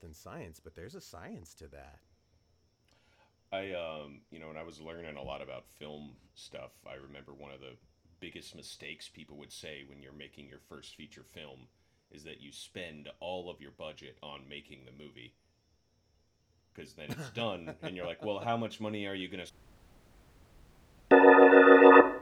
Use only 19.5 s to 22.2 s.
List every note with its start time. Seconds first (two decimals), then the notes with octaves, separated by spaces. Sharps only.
21.11 C#4 F#4 A#4 B4 D#5 A5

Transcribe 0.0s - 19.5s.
than science, but there's a science to that. I um, you know, when I was learning a lot about film stuff, I remember one of the biggest mistakes people would say when you're making your first feature film is that you spend all of your budget on making the movie. Because then it's done and you're like well how much money are you going to